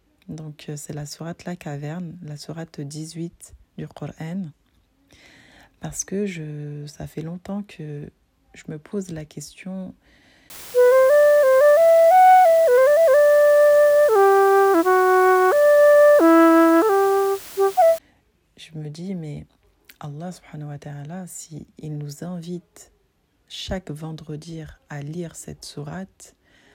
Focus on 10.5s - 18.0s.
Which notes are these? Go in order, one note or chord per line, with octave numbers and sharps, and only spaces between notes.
B4
C5
D5
C5
D5
E5
F#5
E5
B4
C5
D5
E5
C5
D5
A4
G4
E4
F#4
D5
E4
A4
G4
G4
F#5
E5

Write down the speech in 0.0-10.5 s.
Donc c'est la sourate La Caverne, la sourate 18 du Coran. Parce que je, ça fait longtemps que je me pose la question,